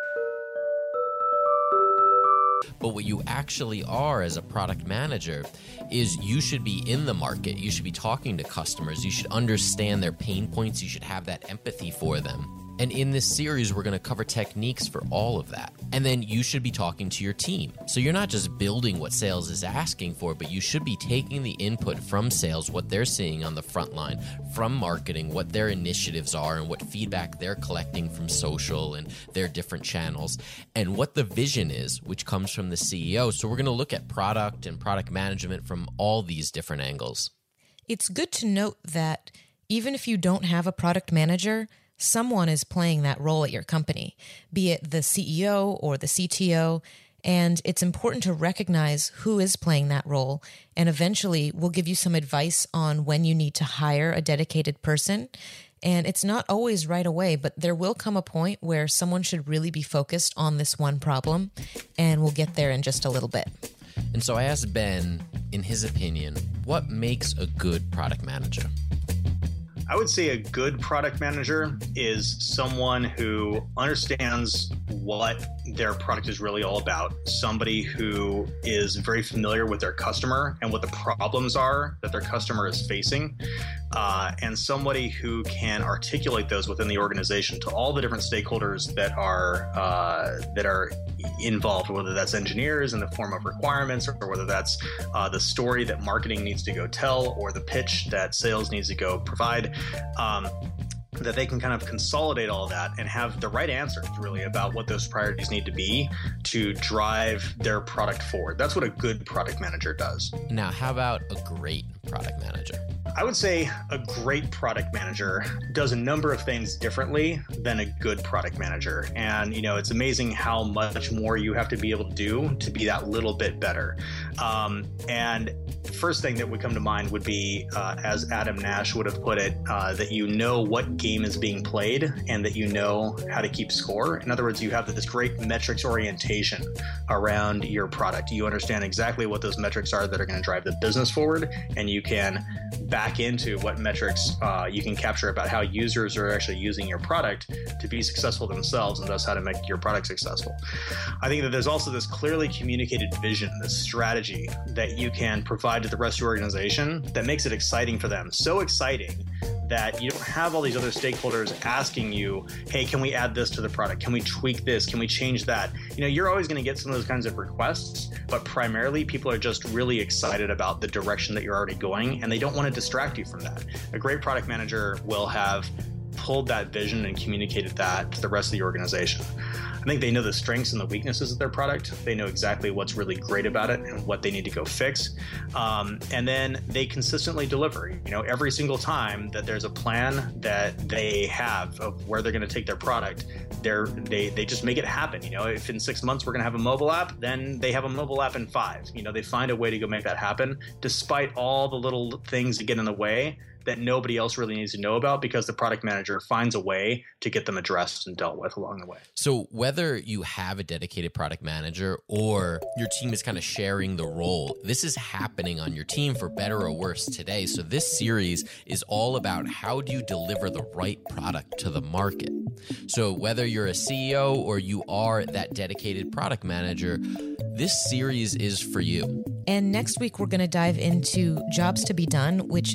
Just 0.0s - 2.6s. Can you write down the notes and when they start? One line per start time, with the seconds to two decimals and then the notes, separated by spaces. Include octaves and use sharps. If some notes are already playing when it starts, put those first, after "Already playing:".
Already playing: D5 F#6
0.16 A#4
0.56 D5
0.94 B4 E6
1.20 E6
1.33 D5
1.46 D6
1.72 G4 E6
1.98 E6
2.12 B4
2.24 D6